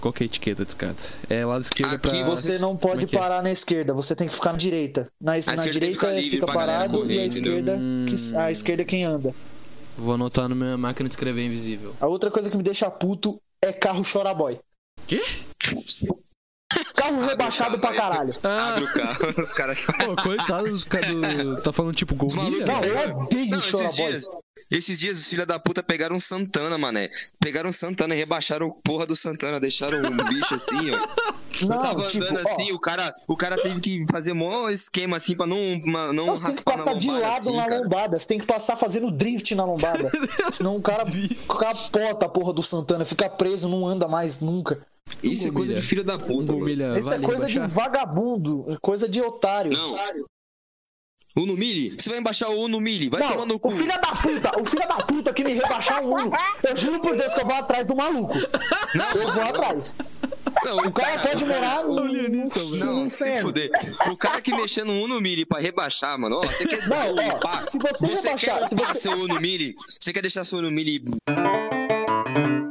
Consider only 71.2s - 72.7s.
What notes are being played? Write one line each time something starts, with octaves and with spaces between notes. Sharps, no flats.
D3
F3
G3
A3
C4
A3
A2
C3
D3
C3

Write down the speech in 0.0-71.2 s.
Qual que é a etiqueta de escada? É lado esquerdo Aqui pra... Você não Como pode é que é? parar na esquerda, você tem que ficar na direita. Na, na direita é- fica galera parado e a esquerda, que, a esquerda é quem anda. Vou anotar na minha máquina de escrever invisível. A outra coisa que me deixa puto é carro choraboy. Quê? Carro rebaixado pra caralho. Ah, Abre o carro, os caras. pô, coitado dos caras do... Tá falando tipo Golguia? Não, eu odeio Não, esses choraboy. dias, esses dias os filha da puta pegaram um Santana, mané. Pegaram um Santana e rebaixaram o porra do Santana, deixaram um bicho assim, ó. Eu Não, tava tipo, andando ó, assim, o cara, o cara teve que fazer mó esquema assim pra não, uma- não Não, você tem que passar de lado assim, na cara. lombada. Você tem que passar fazendo drift na lombada. Senão o cara capota a porra do Santana, fica preso, não anda mais nunca. Isso é coisa de filho da puta. Isso é coisa de vagabundo, é coisa de otário. Não. Uno Mille? Você vai embaixar o Uno Mille? Vai tomar no Não, cu. o filho da puta, o filho da puta que me rebaixar um Uno, eu juro por Deus que eu vou atrás do maluco. eu vou atrás. Não, O cara pode morar no, nisso, no Não, se fuder. O cara que mexer no Uno Mille pra rebaixar, mano, ó, você quer Não, ó, upar, se você rebaixar, quer se você- seu Uno Mille, você quer deixar seu Uno Mille